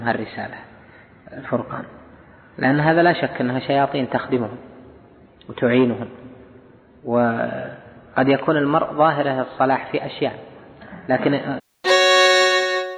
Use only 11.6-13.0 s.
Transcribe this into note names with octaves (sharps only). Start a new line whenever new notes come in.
F#4 C#5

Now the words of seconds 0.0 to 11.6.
هالرسالة الفرقان. لأن هذا لا شك أنها شياطين تخدمهم وتعينهم وقد يكون المرء ظاهره الصلاح في أشياء لكن